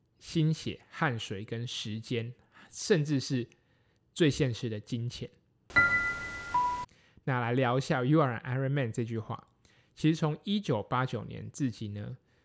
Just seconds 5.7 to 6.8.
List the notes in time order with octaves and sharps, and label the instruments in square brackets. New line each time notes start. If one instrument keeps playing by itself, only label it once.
[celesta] F6 [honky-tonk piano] B6
[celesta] B5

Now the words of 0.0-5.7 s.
心血、汗水跟时间，甚至是最现实的金钱。